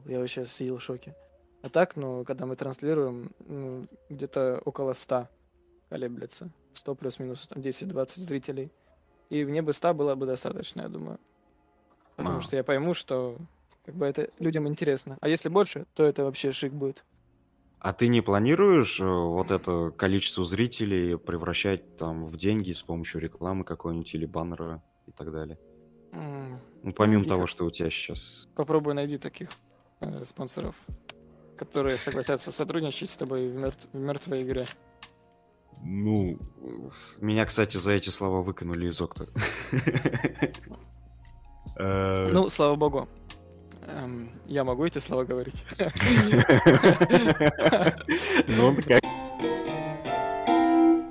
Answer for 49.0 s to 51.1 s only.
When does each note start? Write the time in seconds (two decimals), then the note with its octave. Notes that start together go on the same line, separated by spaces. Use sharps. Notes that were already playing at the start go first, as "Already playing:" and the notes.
49.03 C3 C4 C5 A5
49.39 F#3 E4 A#4
49.65 D3 D#3 D#4
50.05 G2 G4 A4 E5 F5 A5
50.47 C4 E4 A#4 F5 G5